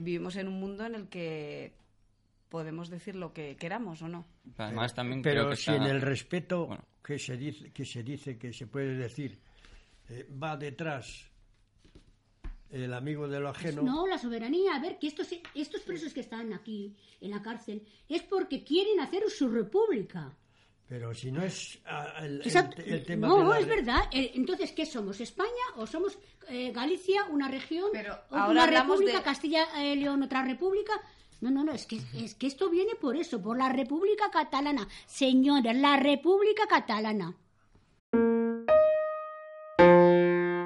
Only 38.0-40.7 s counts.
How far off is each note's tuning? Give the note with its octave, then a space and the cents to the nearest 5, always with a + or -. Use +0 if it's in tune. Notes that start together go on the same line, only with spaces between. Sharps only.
A#3 -30
D#5 -5
F3 +5